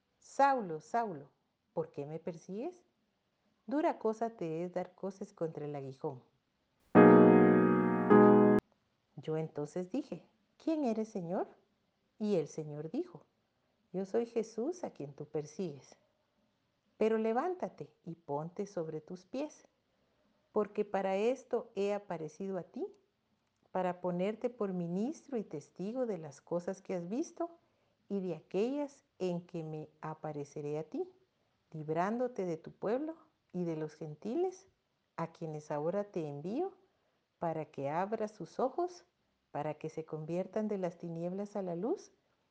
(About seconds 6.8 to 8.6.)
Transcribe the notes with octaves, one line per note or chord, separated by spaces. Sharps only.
B2 F#3 A#3 D#4 G#4
B2 G#3 D#4 G#4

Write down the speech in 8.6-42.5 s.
Yo entonces dije, ¿quién eres, Señor? Y el Señor dijo, yo soy Jesús a quien tú persigues. Pero levántate y ponte sobre tus pies, porque para esto he aparecido a ti para ponerte por ministro y testigo de las cosas que has visto y de aquellas en que me apareceré a ti, librándote de tu pueblo y de los gentiles, a quienes ahora te envío, para que abras sus ojos, para que se conviertan de las tinieblas a la luz